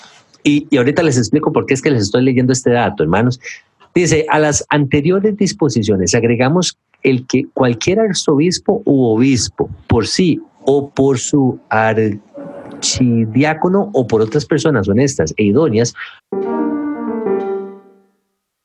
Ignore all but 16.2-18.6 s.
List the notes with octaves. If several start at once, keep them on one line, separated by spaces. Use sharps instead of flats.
G3
A#3
D#4
D4
D4
D4
A#3
A3
G3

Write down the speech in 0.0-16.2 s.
Y, y ahorita les explico por qué es que les estoy leyendo este dato, hermanos. Dice, a las anteriores disposiciones agregamos el que cualquier arzobispo u obispo por sí o por su archidiácono o por otras personas honestas e idóneas